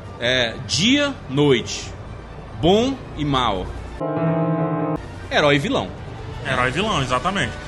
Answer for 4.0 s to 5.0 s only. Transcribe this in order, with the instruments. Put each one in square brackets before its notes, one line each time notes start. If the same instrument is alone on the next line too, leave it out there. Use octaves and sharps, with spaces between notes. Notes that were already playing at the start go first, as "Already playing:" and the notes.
Already playing: [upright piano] D3 D#3 [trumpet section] E4 G#4 C5
[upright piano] E3
D#3
D3
D#3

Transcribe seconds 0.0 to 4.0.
É, dia, noite. Bom e mal.